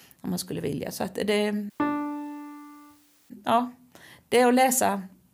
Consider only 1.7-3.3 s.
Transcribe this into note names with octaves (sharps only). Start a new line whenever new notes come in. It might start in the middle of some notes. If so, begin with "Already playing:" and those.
D4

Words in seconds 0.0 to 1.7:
om man skulle vilja. Så att det,